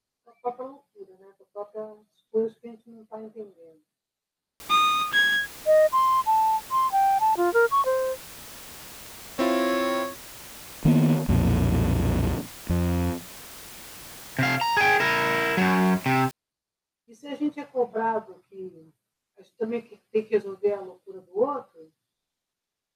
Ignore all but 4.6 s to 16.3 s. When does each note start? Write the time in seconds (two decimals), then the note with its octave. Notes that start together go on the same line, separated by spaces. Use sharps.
4.70 D#6
5.13 G#6
5.67 D#5
5.92 C6
6.26 A5
6.71 C6
6.92 G5
7.20 A5
7.37 F4
7.54 A#4
7.71 C#6
7.86 C5
9.39 C4 E4 F4 C#5
10.85 D#3 A#3 B3
11.28 B1 F2 A#2
12.69 F2
14.39 C3 F5
14.61 A#5
14.77 G#4 G5
15.00 E4 A#4
15.57 F#2 F#3
16.06 C3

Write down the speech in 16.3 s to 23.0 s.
E se a gente é cobrado que a gente também tem que resolver a loucura do outro,